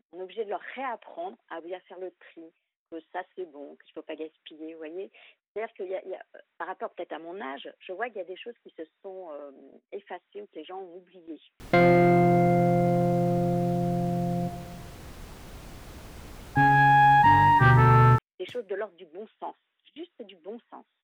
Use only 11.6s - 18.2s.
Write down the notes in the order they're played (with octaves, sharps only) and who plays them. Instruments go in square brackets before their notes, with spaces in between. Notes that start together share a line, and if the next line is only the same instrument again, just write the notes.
[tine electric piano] C3 F3 C5 F5 C7
[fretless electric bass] C#3 [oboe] G#5
[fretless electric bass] G1 D3 [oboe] A#5
[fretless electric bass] E1 D2 [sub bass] B2 [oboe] G4
[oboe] A4